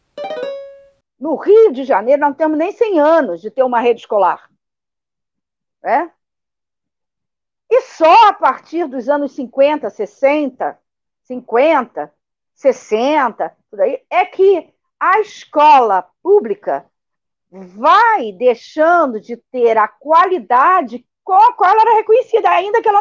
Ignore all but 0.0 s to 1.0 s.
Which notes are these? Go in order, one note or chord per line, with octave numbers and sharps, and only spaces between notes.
D5
G5
D#5
B4
C#5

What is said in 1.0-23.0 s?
No Rio de Janeiro, não temos nem 100 anos de ter uma rede escolar. Né? E só a partir dos anos 50, 60, 50, 60, por aí, é que a escola pública vai deixando de ter a qualidade com a qual ela era reconhecida, ainda que ela